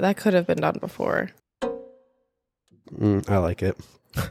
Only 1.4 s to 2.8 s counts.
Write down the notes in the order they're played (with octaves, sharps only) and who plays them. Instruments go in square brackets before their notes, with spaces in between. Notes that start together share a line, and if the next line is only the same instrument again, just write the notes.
[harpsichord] B3 C#4 A#4 C5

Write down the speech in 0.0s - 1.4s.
That could have been done before.